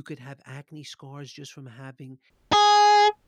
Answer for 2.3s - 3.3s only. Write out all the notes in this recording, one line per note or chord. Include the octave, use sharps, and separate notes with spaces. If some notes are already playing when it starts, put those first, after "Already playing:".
G#4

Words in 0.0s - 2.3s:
could have acne scars just from having